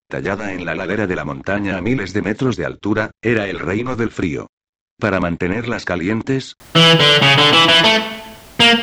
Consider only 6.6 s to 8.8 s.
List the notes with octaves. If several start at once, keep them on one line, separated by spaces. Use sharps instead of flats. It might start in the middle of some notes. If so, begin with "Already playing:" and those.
E3
D3
C#3
D3
E3
E3
A3
A#3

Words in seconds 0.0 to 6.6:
tallada en la ladera de la montaña a miles de metros de altura, era el reino del frío. Para mantenerlas calientes,